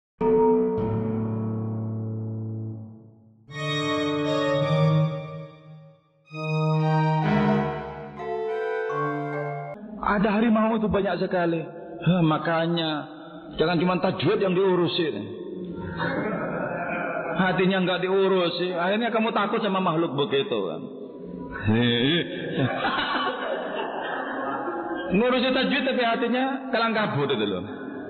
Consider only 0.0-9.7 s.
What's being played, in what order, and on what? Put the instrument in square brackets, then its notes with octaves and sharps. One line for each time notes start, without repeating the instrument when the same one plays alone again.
[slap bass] F#3 B3 [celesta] A4 A#5
[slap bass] A2 C#3 F#3
[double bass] D3 [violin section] D#5 C#6 A#6
[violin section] C#5 D#5 A#6
[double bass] D#3 [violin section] C#5 D6
[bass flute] D#3 [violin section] D#6
[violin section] G5 A#5
[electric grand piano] D2 G#3 F#5 [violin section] A#4 E5 B5
[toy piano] F#4 F5 [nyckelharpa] A4
[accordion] B4 F#5 G5
[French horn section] D3 [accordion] C5 F5 [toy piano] C#6
[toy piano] G#4 D5 G5